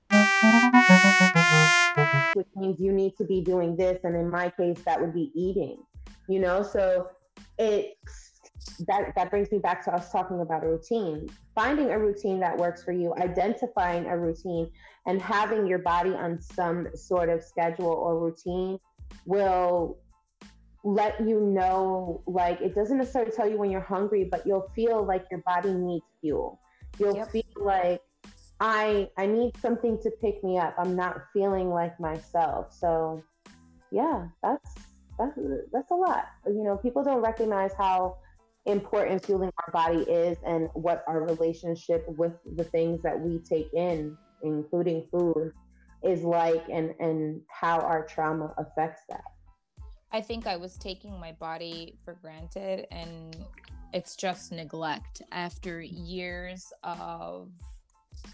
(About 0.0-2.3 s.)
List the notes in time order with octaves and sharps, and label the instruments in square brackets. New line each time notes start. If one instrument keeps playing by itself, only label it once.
[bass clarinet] G#3 [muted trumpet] G4
[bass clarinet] A3
A#3
B3
[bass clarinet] B3 [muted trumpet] F#4
[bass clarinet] F#3
G3
F#3
[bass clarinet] E3 [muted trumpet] F4
[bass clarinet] D#3
[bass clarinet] D3 [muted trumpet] E4
[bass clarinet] C#3